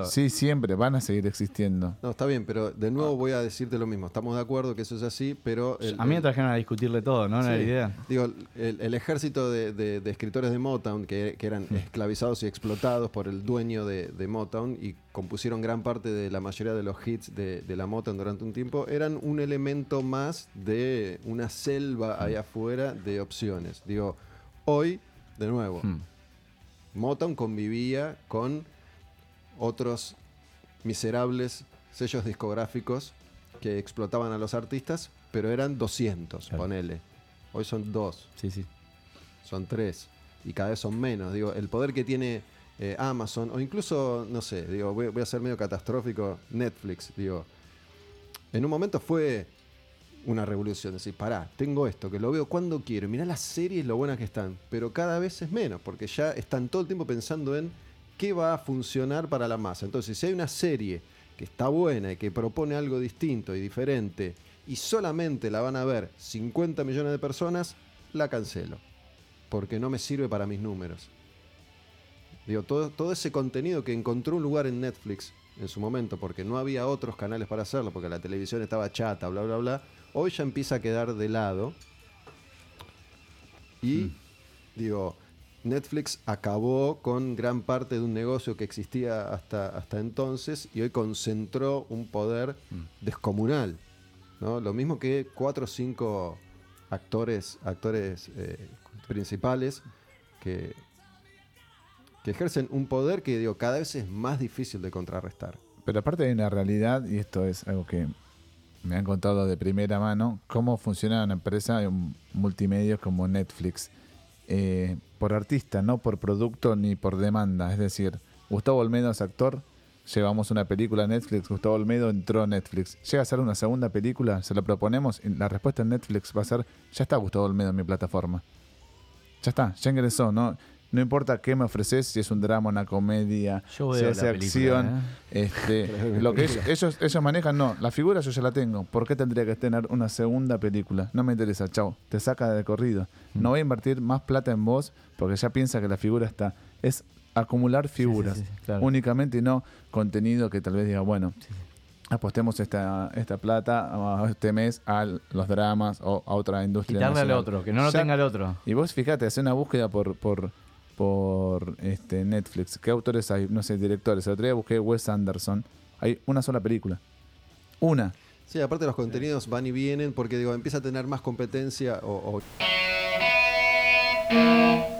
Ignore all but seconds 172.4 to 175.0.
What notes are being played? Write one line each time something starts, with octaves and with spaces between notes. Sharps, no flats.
F#3 E5
B3
E2 A#3